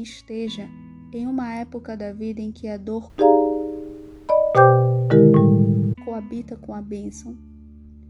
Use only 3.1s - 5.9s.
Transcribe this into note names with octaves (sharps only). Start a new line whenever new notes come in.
D#4 G4 G#4 D5 F5 A#5
D5 D#5 B5
B2 G4 C5 G5 D6 G6
D3 D#3 G#3 E4 G4 A#4
A2 G3